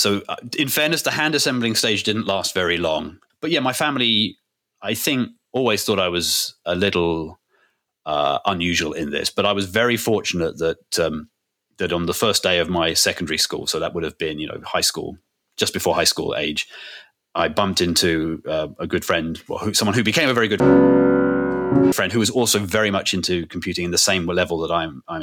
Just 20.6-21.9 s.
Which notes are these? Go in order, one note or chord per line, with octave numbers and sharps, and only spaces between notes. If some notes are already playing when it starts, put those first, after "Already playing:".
Already playing: C#2 C#3 F#3 B3 D4
C#3 F#3